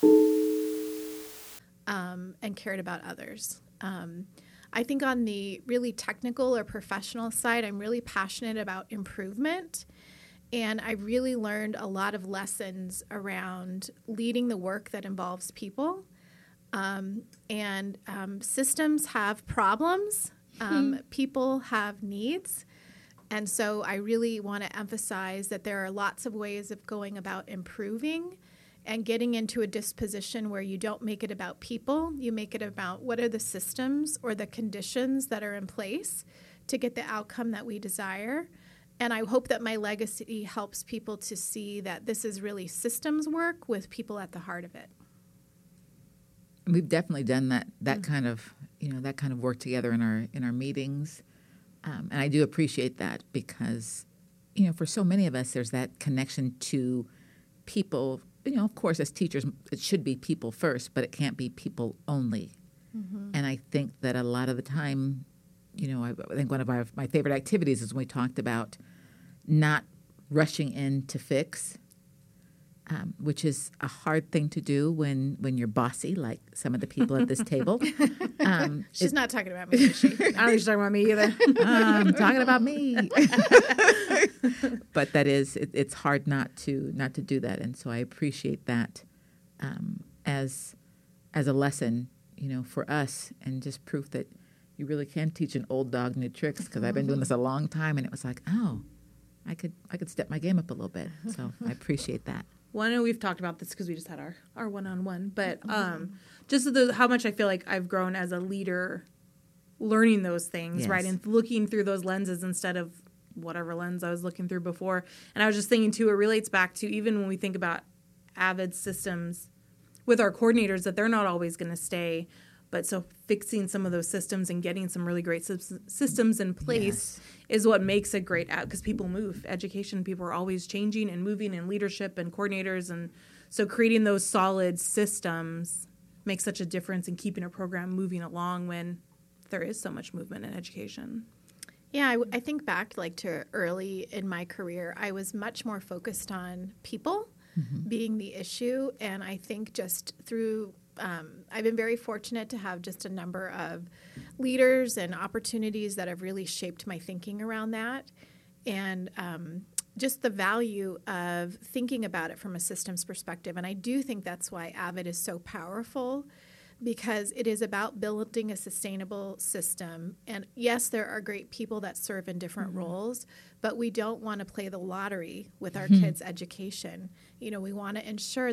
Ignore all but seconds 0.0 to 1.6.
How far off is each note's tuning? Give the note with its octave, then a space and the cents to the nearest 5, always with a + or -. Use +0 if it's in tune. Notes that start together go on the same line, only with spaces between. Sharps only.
D#4 +0 A4 -30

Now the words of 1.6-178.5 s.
and cared about others. I think on the really technical or professional side, I'm really passionate about improvement. And I really learned a lot of lessons around leading the work that involves people. Um, and um, systems have problems, um, people have needs. And so I really want to emphasize that there are lots of ways of going about improving and getting into a disposition where you don't make it about people, you make it about what are the systems or the conditions that are in place to get the outcome that we desire. And I hope that my legacy helps people to see that this is really systems work with people at the heart of it. We've definitely done that that kind of you know that kind of work together in our in our meetings, um, and I do appreciate that because you know for so many of us there's that connection to people. You know, of course, as teachers, it should be people first, but it can't be people only. Mm-hmm. And I think that a lot of the time, you know, I, I think one of our, my favorite activities is when we talked about not rushing in to fix, um, which is a hard thing to do when when you're bossy, like some of the people at this table. Um, She's not talking about me, is she? I don't think she's talking about me either. I'm talking about me. but that is, it, it's hard not to not to do that, and so I appreciate that um, as as a lesson, you know, for us, and just proof that you really can teach an old dog new tricks. Because I've been doing this a long time, and it was like, oh, I could I could step my game up a little bit. So I appreciate that. I know we've talked about this because we just had our our one on one, but um, just the, how much I feel like I've grown as a leader, learning those things, Yes. right, and looking through those lenses instead of whatever lens I was looking through before. And I was just thinking too, it relates back to even when we think about Avid systems with our coordinators that they're not always going to stay. But so fixing some of those systems and getting some really great sys- systems in place is what makes a great app because people move. Education people are always changing and moving, and leadership and coordinators, and so creating those solid systems makes such a difference in keeping a program moving along when there is so much movement in education. Yeah, I, w- I think back like to early in my career, I was much more focused on people mm-hmm. being the issue, and I think just through um, I've been very fortunate to have just a number of leaders and opportunities that have really shaped my thinking around that, and um, just the value of thinking about it from a systems perspective. And I do think that's why Avid is so powerful because it is about building a sustainable system. And yes, there are great people that serve in different roles, but we don't want to play the lottery with our kids' education. You know, we want to ensure